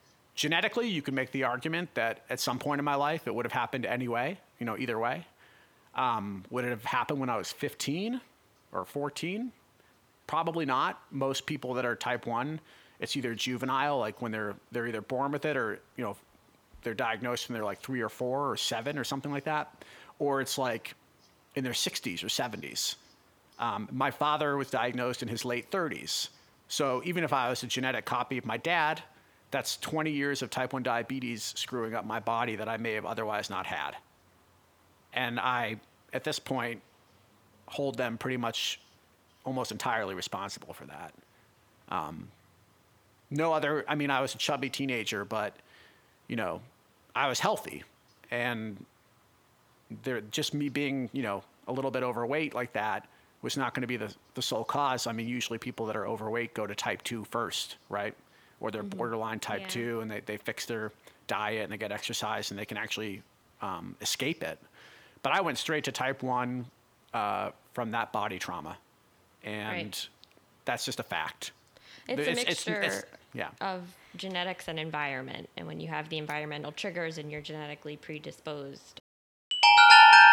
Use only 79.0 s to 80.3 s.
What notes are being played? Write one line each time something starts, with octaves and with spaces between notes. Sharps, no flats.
F#7
G#5 A#5 D7 G7
G#5 F6 F#6
A5 A#5 F#6 A6 F7 G7
A#5 G6 D#7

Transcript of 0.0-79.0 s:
genetically, you could make the argument that at some point in my life it would have happened anyway, you know, either way. Um, would it have happened when I was 15 or 14? Probably not. Most people that are type 1, it's either juvenile, like when they're they're either born with it or, you know, they're diagnosed when they're like 3 or 4 or 7 or something like that, or it's like in their 60s or 70s. Um, my father was diagnosed in his late 30s. So even if I was a genetic copy of my dad, that's 20 years of type 1 diabetes screwing up my body that I may have otherwise not had and I, at this point, hold them pretty much almost entirely responsible for that. Um, no other, I mean, I was a chubby teenager, but, you know, I was healthy. And there, just me being, you know, a little bit overweight like that was not going to be the, the sole cause. I mean, usually people that are overweight go to type 2 first, right? Or they're mm-hmm. borderline type yeah. 2 and they, they fix their diet and they get exercise and they can actually um, escape it. But I went straight to type one uh, from that body trauma, and right. that's just a fact. It's, it's a mixture it's, it's, yeah. of genetics and environment, and when you have the environmental triggers and you're genetically predisposed,